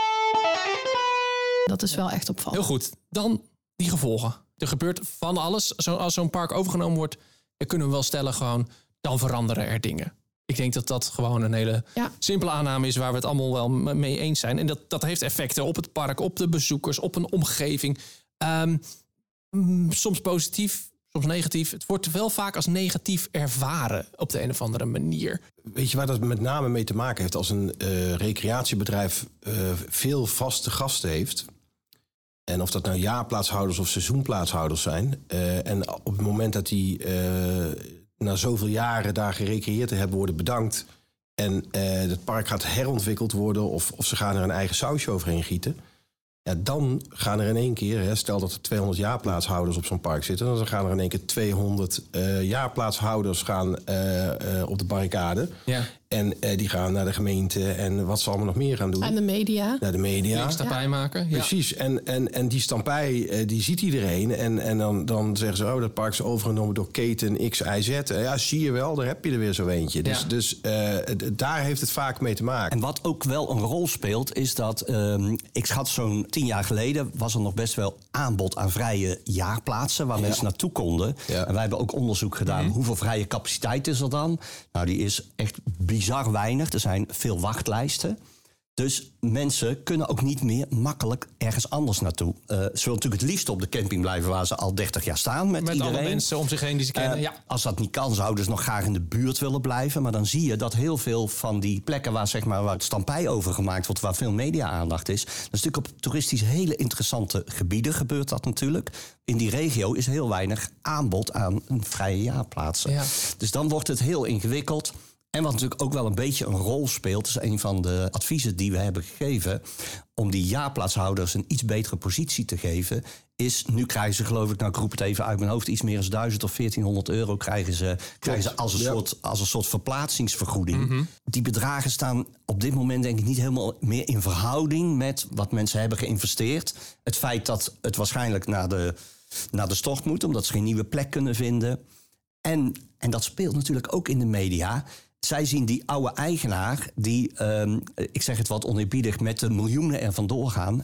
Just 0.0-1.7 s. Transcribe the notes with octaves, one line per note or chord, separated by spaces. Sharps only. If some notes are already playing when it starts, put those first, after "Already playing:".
Already playing: A4
A4
E4
F#4
G4
C5
C5
B4